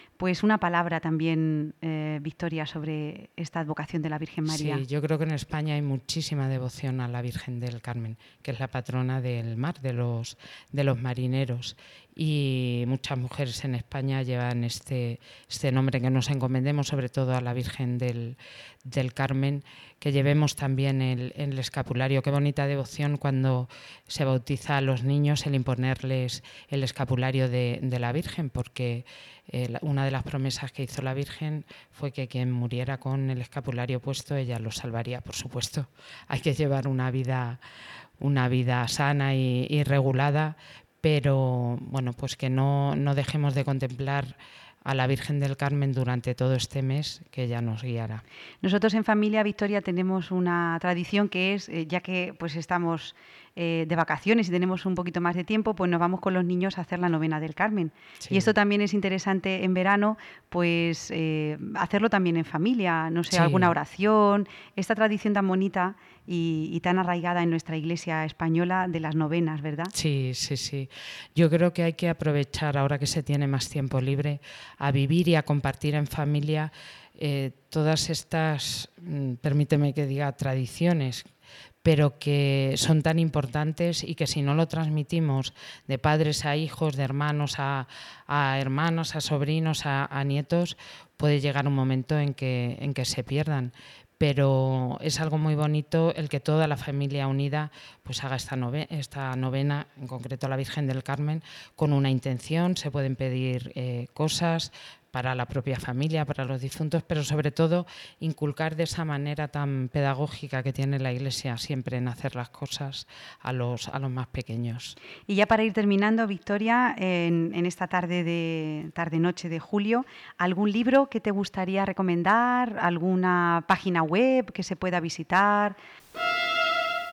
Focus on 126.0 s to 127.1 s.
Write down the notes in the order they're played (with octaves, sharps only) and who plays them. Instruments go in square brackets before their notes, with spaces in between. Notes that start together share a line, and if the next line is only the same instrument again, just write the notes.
[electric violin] E5 F5